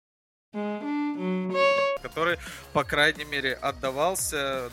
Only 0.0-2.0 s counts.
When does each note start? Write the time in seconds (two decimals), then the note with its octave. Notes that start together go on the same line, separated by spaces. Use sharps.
0.54 G#3
0.84 D4
1.18 F#3
1.52 C#5